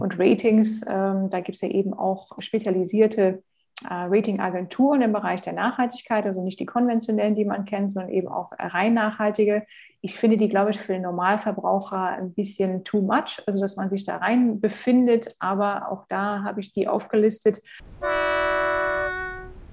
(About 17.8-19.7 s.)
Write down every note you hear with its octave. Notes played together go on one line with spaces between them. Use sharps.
E4 F#4 D5